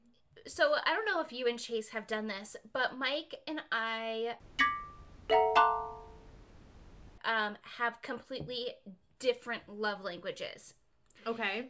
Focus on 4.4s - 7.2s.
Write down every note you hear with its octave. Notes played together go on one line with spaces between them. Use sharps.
D6 G#6 A#6 B6 C#7 F#7
A4 E5 F#5 A#5
F5 A5 A#5 C6 D6 F#6